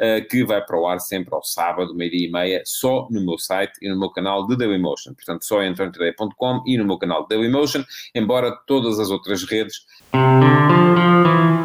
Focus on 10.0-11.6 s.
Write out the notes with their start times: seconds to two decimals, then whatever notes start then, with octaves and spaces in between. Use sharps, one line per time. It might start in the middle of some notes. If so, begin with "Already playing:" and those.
10.14 C3
10.42 D3
10.69 F3
10.96 F3
11.25 E3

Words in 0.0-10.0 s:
que vai para o ar sempre ao sábado, meio-dia e meia, só no meu site e no meu canal de Dailymotion. Portanto, só em antoniotadeia.com e no meu canal Dailymotion, embora todas as outras redes